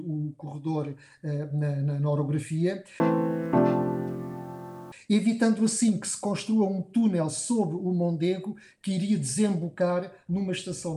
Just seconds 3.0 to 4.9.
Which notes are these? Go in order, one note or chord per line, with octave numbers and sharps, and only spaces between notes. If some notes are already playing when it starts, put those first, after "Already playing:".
Already playing: E3 A3 C4
C3 F3 A3 D4 G4